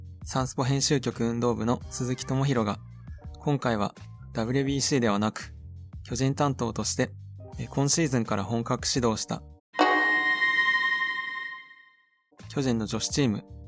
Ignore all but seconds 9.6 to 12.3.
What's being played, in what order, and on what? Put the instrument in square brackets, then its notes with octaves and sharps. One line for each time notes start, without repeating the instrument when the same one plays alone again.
[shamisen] D#4 F#4 G#4 [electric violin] C6 A#6